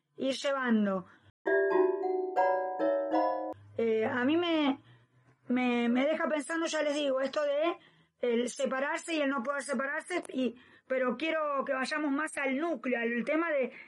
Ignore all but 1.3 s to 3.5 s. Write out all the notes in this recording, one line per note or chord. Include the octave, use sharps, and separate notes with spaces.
E4 F4 G4 D5 E5
C#4 D#4 F4 F#4 A5
F#5
B4 C#5 D5 F#5 A#5 B5
D#4 A#4 C#5 E5
D#4 C5 D#5 F5 F#5 B5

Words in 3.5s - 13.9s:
Eh, a mí me, me, me deja pensando, ya les digo, esto de el separarse y el no poder separarse, y, pero quiero que vayamos más al núcleo, al tema de,